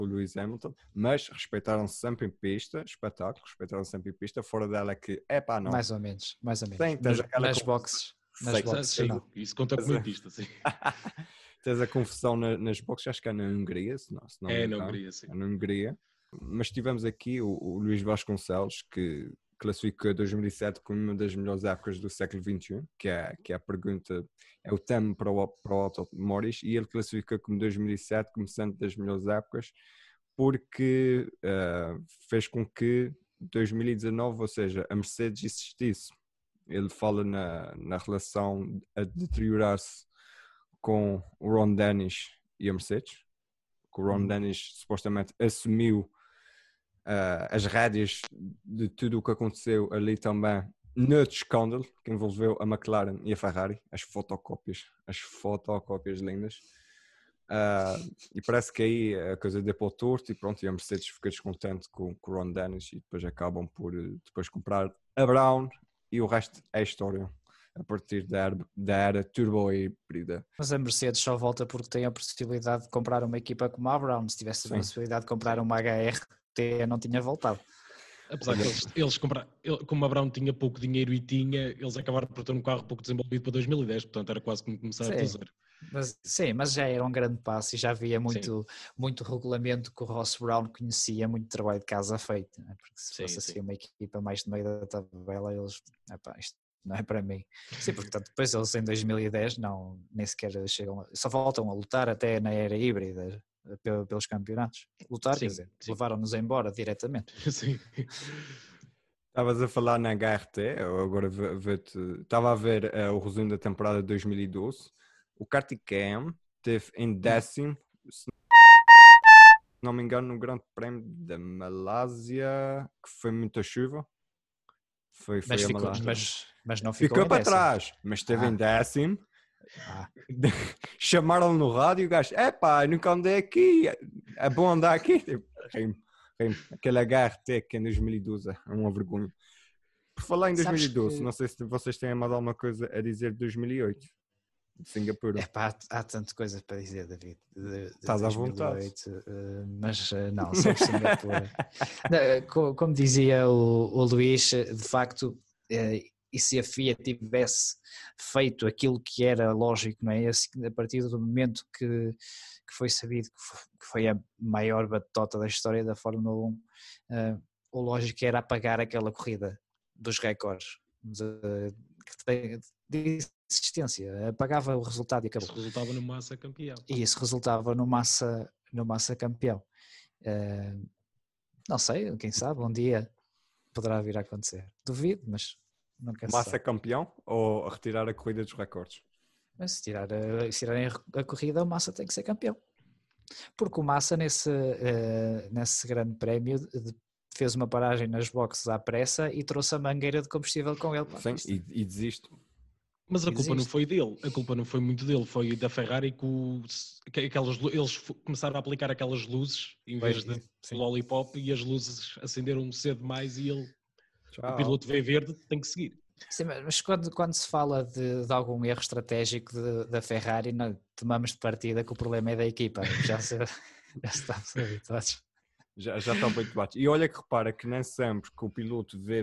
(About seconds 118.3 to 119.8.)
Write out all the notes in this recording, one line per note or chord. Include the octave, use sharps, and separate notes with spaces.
A#5
A#5
A5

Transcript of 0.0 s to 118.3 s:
o Lewis Hamilton, mas respeitaram-se sempre em pista, espetáculo, respeitaram-se sempre em pista, fora dela é que, é pá, não, Mais ou menos, mais ou menos. Tem, tens nas aquela nas boxes. Nas Sei, boxes, Sim, não. isso conta como Mas é. em pista, sim. tens a confusão na- nas boxes, acho que é na Hungria, se não, se não É, não engano. queria, sim. na Hungria. Mas tivemos aqui o, o Luís Vasconcelos, que classificou 2007 como uma das melhores épocas do século XXI, que é, que é a pergunta, é o tema para o, para o Otto Morris, e ele classificou como 2007 como sendo das melhores épocas, porque eh, fez com que 2019, ou seja, a Mercedes existisse. Ele fala na, na relação a deteriorar-se com o Ron Dennis e a Mercedes, que o Ron Uhum. Dennis supostamente assumiu ah, as rédeas de tudo o que aconteceu ali também noutro escândalo que envolveu a McLaren e a Ferrari, as fotocópias, as fotocópias lindas. Uh, e parece que aí a coisa deu para o torto e pronto, e a Mercedes fica descontente com, com o Ron Dennis e depois acabam por eh, depois comprar a Brown e o resto é história a partir da era, da era turbo híbrida. Mas a Mercedes só volta porque tem a possibilidade de comprar uma equipa como a Brown. Se tivesse a Sim. possibilidade de comprar uma HRT, não tinha voltado. Apesar que eles, eles compraram, como a Brown tinha pouco dinheiro e tinha, eles acabaram por ter um carro pouco desenvolvido para 2010, portanto era quase como começar Sim. do zero. Mas, sim, mas já era um grande passo e já havia muito, muito regulamento que o Ross Brown conhecia, muito trabalho de casa feito. né? Porque se Sim, fosse sim. assim uma equipa mais no meio da tabela, eles, epá, isto não é para mim. Sim, portanto, depois eles em 2010 não, nem sequer chegam, a- só voltam a lutar até na era híbrida pelos campeonatos. Lutar, Sim, quer dizer, levaram-nos embora diretamente. Sim. Estavas a falar na HRT, eu agora ve-te- estava a ver eh, o resumo da temporada de 2012. O Kartikeyan teve em décimo, se